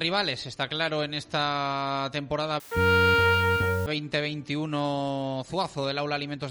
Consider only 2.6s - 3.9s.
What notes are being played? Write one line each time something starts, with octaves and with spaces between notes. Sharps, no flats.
F#2 A#4
F#2
F#2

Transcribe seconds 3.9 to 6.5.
2021 Zuazo del Aula Alimentos